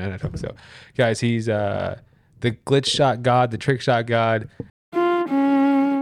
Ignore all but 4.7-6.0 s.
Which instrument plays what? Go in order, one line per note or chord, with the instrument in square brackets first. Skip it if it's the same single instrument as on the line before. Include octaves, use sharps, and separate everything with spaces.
[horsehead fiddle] F4
C#4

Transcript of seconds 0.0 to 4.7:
I don't know. So, guys, he's uh, the glitch shot god, the trick shot god.